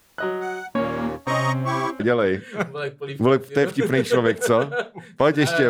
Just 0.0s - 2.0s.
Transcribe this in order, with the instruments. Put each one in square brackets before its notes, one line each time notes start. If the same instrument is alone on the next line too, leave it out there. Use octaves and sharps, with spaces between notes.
[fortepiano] F#3 D#5 F#6
[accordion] F#5
[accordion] D#2 A#2 [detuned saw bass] A#3 [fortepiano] C#4 C#5
[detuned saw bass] C3 [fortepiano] C4 C#4 [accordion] D#5 A#5 C#6
[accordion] E4 G4 C#6